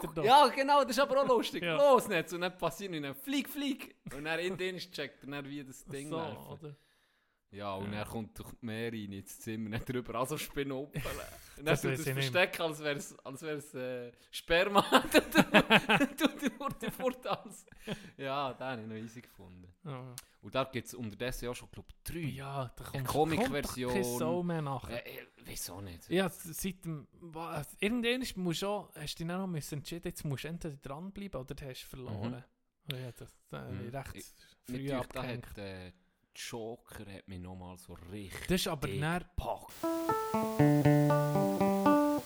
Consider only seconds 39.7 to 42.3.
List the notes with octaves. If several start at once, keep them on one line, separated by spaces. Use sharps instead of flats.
E4
A4
A3
D3
D3
D4
G3
G3
D4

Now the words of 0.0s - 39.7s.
Ja, genau, das ist aber auch lustig. Ja. Los nicht, und dann passiert nicht. Flieg, flieg. Und dann in den checkt er dann wie das Ding so? Ja, und Ja. er kommt durch die Meer rein ins Zimmer, nicht drüber, also Spinoppel. Und Das dann weiss tut nicht. verstecken, als wäre es als wär's, äh, Sperma. tut die fort alles. Ja, den habe ich noch easy gefunden. Ja, Und da gibt es unterdessen auch schon, glaube ich, drei. ja da kommt, Comic-Version. kommt Sau mehr nachher. Äh, äh, wieso nicht? Ja, seit dem. was- Irgendwann ist- musst du auch, hast du dich auch müssen entschieden, jetzt musst du entweder dranbleiben oder du hast verloren. Ja, das, da habe ich Mhm. recht Ich- früh da abgehängt. hat äh, Joker hat mich nochmal so richtig Das ist aber dann, gepackt.